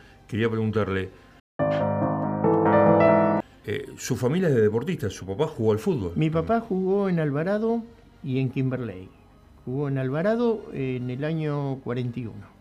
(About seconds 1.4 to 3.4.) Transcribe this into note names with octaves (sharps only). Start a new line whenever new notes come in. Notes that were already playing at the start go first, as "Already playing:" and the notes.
G#1 D5
G#2
G#1
G#2
E3 A4
G#2
D5
E3
E5
G#2